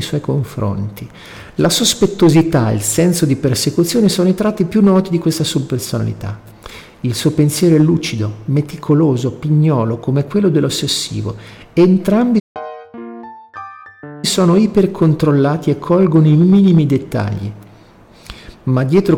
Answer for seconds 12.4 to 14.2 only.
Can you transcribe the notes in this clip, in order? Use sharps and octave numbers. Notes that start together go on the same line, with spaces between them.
A#4 D#5 F#5 G5 C6
A#3 F4
A5
G5 D6 D#6 G6 A6
A6
D3